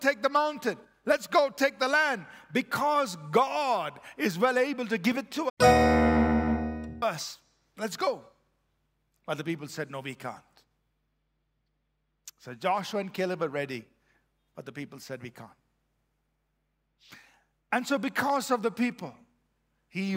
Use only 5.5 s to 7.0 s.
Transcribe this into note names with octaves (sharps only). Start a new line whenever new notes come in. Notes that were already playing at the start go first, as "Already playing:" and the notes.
D#2 B4 D#5 F#5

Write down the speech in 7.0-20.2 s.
us. Let's go. But the people said, No, we can't. So Joshua and Caleb are ready, but the people said, We can't. And so, because of the people, he